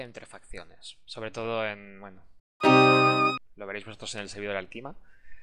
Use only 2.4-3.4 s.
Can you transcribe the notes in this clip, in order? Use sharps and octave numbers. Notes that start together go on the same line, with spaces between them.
C3 G3 C4 D#4 G4 D#6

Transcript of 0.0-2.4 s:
entre facciones. Sobre todo en, bueno,